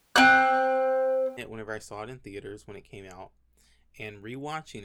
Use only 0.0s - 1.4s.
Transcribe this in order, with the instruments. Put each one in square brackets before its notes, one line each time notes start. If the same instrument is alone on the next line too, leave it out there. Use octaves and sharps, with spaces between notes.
[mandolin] C4 F#6